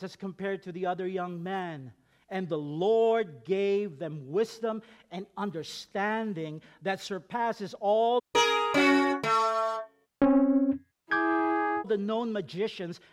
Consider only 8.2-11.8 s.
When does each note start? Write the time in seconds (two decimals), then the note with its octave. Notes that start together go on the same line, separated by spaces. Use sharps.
8.35 G#4 A#4
8.74 C#4 F#4
9.23 A3
10.22 C4 C#4
11.11 E4 G#4 D6 G6 G#6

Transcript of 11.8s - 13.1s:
the known magicians